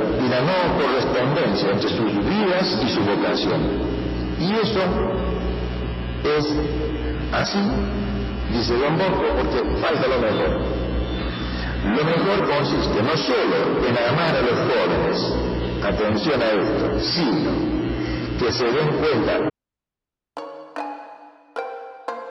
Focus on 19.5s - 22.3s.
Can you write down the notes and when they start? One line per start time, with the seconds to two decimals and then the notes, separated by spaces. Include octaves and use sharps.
20.37 D#3 C#5
20.76 D4 D#5 G#5
21.56 A#4 C5 G5
22.08 A#3 C5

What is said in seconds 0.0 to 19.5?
y la no correspondencia entre sus vidas y su vocación. Y eso es así, dice Don Bosco, porque falta lo mejor. Lo mejor consiste no solo en amar a los jóvenes, atención a esto, sino que se den cuenta